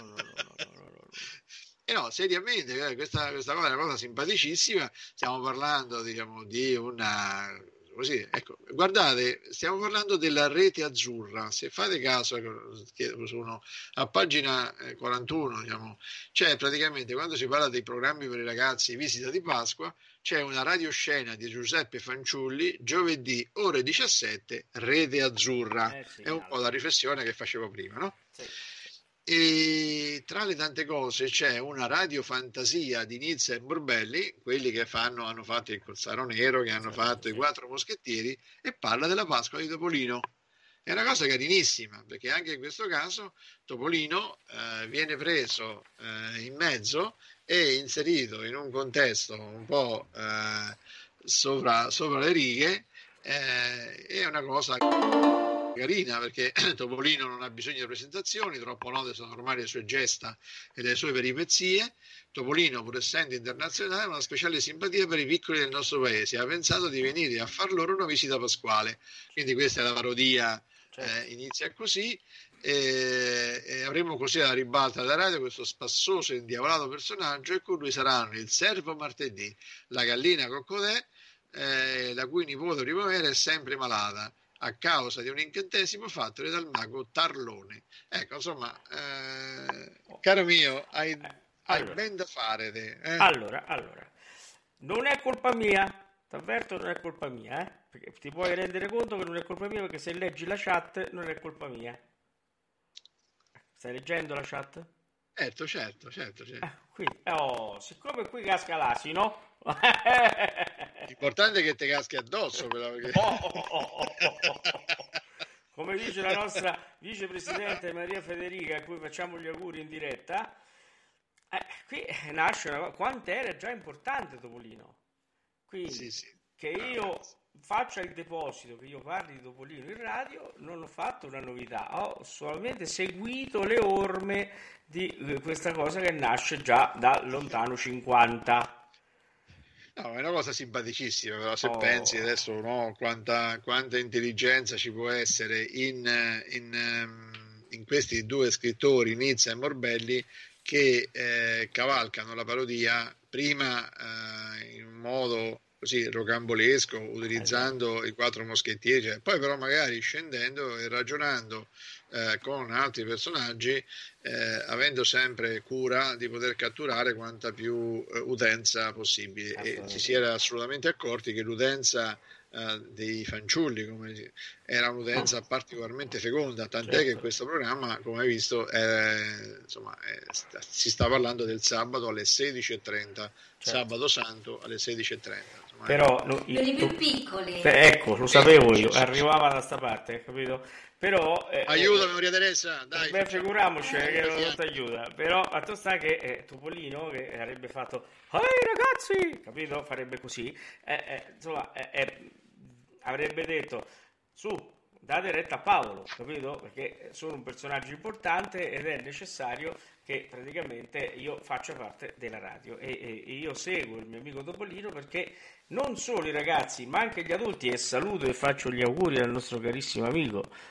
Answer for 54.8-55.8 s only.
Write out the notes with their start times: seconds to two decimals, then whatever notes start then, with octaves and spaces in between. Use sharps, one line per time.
54.81 D4 F4
54.91 C#4 E4
55.02 A3 C#4
55.12 A#3 D4
55.23 D4 F4